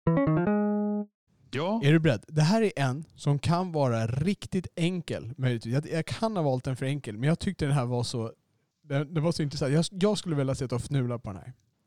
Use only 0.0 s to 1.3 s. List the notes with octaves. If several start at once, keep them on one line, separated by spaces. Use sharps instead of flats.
E3
C#4
D#3
F3
G#3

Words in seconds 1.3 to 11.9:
Ja, är du beredd? Det här är en som kan vara riktigt enkel. Jag, jag kan ha valt den för enkel, men jag tyckte den här var så, den, den var så intressant. Jag, jag skulle vilja sitta och fnula på den här.